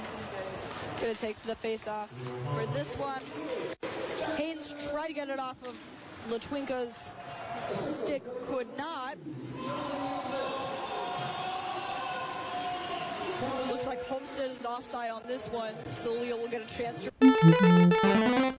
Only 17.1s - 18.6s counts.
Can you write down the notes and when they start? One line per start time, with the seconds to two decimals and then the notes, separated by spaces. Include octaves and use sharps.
17.21 C4 A4
17.42 E3
17.52 B4
17.60 G3
17.63 F3 A4
17.92 A4
18.03 G3
18.15 A3
18.26 B3
18.37 C4